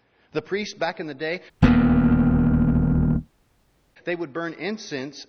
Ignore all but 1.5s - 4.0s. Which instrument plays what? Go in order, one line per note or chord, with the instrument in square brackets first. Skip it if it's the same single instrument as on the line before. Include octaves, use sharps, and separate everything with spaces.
[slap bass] D#1 D2 A#3 B3